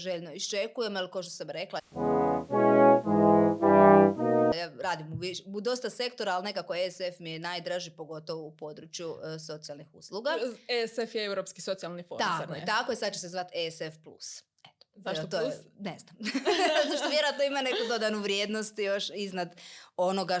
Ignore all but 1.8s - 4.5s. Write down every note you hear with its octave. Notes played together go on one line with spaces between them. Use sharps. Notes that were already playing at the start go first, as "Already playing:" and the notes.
E2 C#3 G#3 B3
B2 G#3 C#4 E4
G#2 E3 G#3
G2 E3 G3
B2 A#3 D#4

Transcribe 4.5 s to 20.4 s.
ja radim u, u dosta sektora, ali nekako ESF mi je najdraži, pogotovo u području e, socijalnih usluga. ESF je Europski socijalni fond. Tako tako je, sad će se zvati ESF+. Zašto to plus? ne znam. Zato što vjerojatno ima neku dodanu vrijednost još iznad onoga